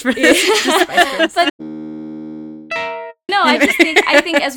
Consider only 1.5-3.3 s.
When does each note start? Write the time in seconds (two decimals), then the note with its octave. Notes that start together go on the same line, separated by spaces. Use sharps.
1.60 D#2
2.71 A#4 E5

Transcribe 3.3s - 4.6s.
no, I just think I think as